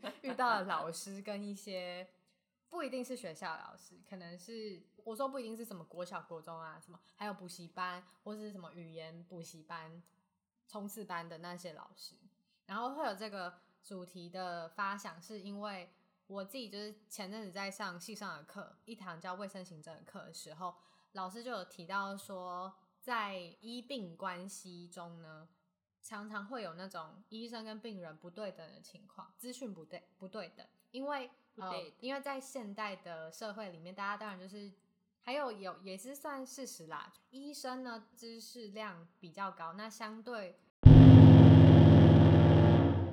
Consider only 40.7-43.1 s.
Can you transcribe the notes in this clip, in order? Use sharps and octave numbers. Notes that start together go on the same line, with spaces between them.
F#2 A2 D#3 C4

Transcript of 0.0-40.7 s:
遇到的老师，跟一些不一定是学校的老师，可能是我说不一定是什么国小、国中啊，什么还有补习班或是什么语言补习班、冲刺班的那些老师。然后会有这个主题的发想，是因为我自己就是前阵子在上系上的课，一堂叫卫生行政的课的时候，老师就有提到说。在医病关系中呢，常常会有那种医生跟病人不对等的情况，资讯不对不对等，因为呃，因为在现代的社会里面，大家当然就是还有有也是算事实啦，医生呢知识量比较高，那相对